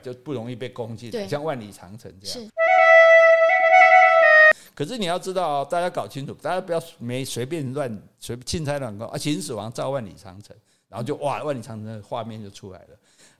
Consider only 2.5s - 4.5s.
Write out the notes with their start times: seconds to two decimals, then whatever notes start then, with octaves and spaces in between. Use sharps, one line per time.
2.57 E5
2.68 F#5
2.78 E5
3.40 E5
3.50 F#5
3.61 E5
3.71 F#5
3.81 E5
3.91 F#5
4.02 E5
4.23 D#5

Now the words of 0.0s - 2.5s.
就不容易被攻进来，像万里长城这样。